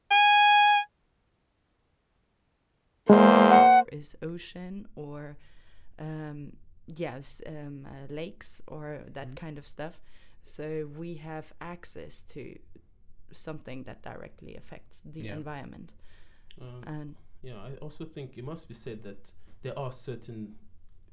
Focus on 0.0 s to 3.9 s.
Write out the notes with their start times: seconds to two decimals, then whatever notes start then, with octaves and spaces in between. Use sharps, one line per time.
0.11 G#5
3.10 E2 G#3 A#3 C5
3.51 F#5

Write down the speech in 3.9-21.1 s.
is ocean, or um, yes, um, uh, lakes, or that kind of stuff. So we have access to something that directly affects the Yeah. environment. Um, And Yeah, I also think it must be said that there are certain